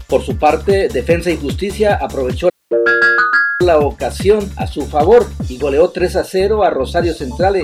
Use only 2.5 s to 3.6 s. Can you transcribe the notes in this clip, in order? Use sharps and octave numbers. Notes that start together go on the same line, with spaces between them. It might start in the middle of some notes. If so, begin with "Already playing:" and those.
F4 A#4 D5
F6 G#6
F6 G#6
D#6 F#6
F6 G#6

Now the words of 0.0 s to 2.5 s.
Por su parte, Defensa y Justicia aprovechó